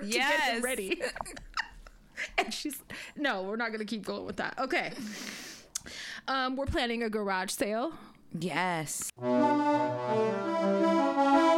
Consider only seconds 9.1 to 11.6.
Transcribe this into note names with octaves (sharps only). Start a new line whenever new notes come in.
B2
D4
D4
B2
B2
A3
G3
E4
G3
E4
C#4
C#4
E4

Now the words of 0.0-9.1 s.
To get Yes. ready. and she's no, we're not gonna keep going with that. Okay. Um, we're planning a garage sale. Yes.